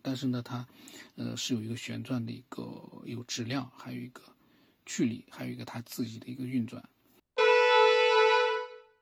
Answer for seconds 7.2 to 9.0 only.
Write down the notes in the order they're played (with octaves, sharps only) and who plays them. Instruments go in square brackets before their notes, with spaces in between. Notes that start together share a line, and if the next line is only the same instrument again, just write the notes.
[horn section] A4 B4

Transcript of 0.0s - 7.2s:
但是呢，它，呃，是有一个旋转的一个有质量，还有一个距离，还有一个它自己的一个运转。